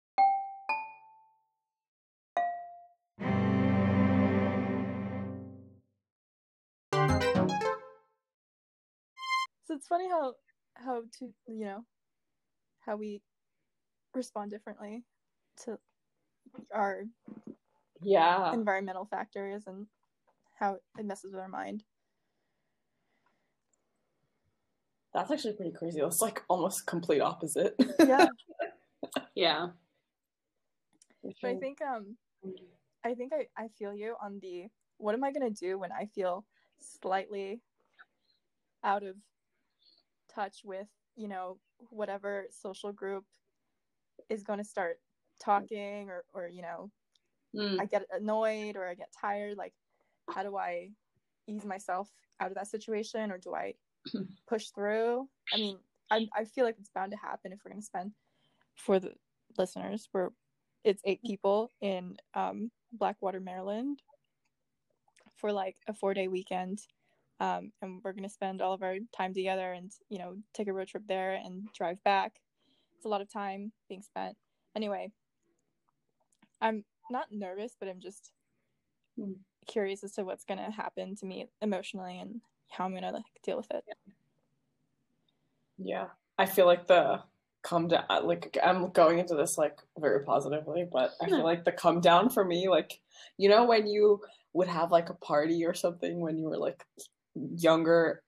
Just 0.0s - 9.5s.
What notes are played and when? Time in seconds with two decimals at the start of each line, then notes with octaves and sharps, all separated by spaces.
0.18 G5
0.69 A5
2.37 F5
3.20 G2 B2 G3 A3 C4
6.93 D3 G4 C6 F#6
7.08 F2 G#3 C4 C7
7.20 B4 G5 C6 A#6 E7
7.35 F#2 A#2 D#3 F#3
7.49 G#5
7.61 A4 C5
9.16 C6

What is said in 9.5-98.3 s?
so it's funny how how to you know how we respond differently to our Yeah. environmental factors and how it messes with our mind. That's actually pretty crazy. That's like almost complete opposite. Yeah, yeah. but I think um I think I, I feel you on the what am I gonna do when I feel slightly out of touch with, you know, whatever social group is gonna start talking or, or you know, Hmm. I get annoyed or I get tired, like how do I ease myself out of that situation or do I push through? I mean, I I feel like it's bound to happen if we're gonna spend for the listeners, we're it's eight people in um, Blackwater, Maryland, for like a four day weekend, um, and we're gonna spend all of our time together and you know take a road trip there and drive back. It's a lot of time being spent. Anyway, I'm not nervous, but I'm just Hmm. curious as to what's gonna happen to me emotionally and how I'm gonna like deal with it. Yeah, I feel like the come down, like I'm going into this like very positively, but I feel like the come down for me, like, you know, when you would have like a party or something when you were like younger